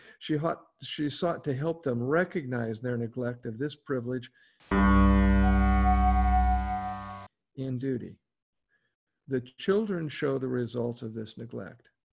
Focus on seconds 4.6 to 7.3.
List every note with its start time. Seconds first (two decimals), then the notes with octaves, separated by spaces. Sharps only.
4.71 B1 G2
5.42 F#5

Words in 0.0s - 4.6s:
She, she sought to help them recognize their neglect of this privilege